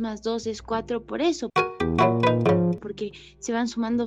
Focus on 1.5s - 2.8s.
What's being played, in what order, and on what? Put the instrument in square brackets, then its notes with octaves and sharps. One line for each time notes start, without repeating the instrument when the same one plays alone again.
[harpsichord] F#4 A#4 G#5
[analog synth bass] E2 [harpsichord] G4
[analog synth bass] A#2 [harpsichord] F#3 E4 F#4
[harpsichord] D#4 B4
[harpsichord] G#2 C#3 [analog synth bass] F3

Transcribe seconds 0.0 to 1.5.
más 2 es 4 por eso,